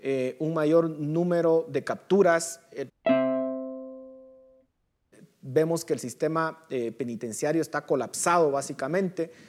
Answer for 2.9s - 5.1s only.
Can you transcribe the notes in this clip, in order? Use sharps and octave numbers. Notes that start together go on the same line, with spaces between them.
C4 E5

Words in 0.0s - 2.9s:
un mayor número de capturas,